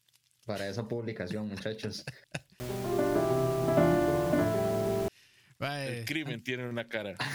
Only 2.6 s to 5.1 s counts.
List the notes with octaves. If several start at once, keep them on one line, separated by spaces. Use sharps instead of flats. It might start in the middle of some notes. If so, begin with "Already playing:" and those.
Already playing: B2
G3
B2 F4
G4
B2 D4 F4
E3 E4 G4
C3
C3
E3
E4
E2 D4 F4
E2
D3
F3
D4
A2 E4
G3
A2
G3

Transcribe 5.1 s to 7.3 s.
El crimen tiene una cara.